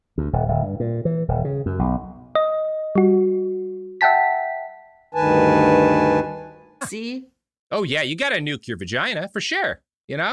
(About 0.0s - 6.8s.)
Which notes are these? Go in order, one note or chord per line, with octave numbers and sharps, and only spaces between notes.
D2
D#1
D1
G2
A#2
E3
D#1
C#3
F#2
B1
D#5
G3 F#4
E5 F#5 G5 A5 B6
D2 G2 D#3 B4 G#5 A5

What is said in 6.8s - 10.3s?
pussy. Oh, yeah, you got to nuke your vagina for sure. You know?